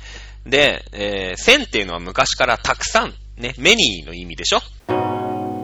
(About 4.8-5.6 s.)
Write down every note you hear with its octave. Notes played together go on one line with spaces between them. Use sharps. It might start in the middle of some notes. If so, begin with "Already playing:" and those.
G#2 B2 C#4